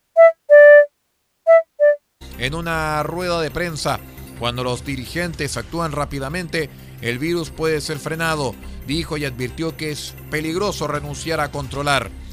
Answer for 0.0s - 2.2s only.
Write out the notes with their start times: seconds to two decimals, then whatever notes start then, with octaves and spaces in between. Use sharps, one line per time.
0.17 E5
0.50 D5
1.47 E5
1.80 D5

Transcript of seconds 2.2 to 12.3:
en una rueda de prensa. Cuando los dirigentes actúan rápidamente, el virus puede ser frenado, dijo y advirtió que es peligroso renunciar a controlar.